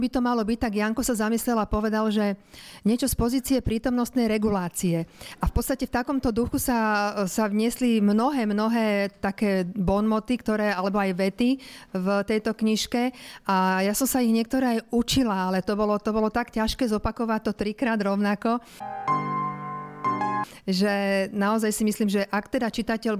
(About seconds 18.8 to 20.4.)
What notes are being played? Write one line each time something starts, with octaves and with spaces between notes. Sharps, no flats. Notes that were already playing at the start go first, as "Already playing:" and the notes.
Already playing: B2 G#3 G5 G#5
D3 G3 B3 C6
B2 G3 D4 C6
G#5